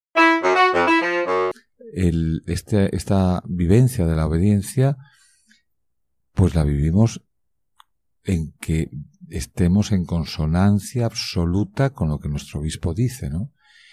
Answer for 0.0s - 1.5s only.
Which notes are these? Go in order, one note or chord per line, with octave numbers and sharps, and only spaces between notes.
E4
F#2
F#4
F2
E4
F3
F#2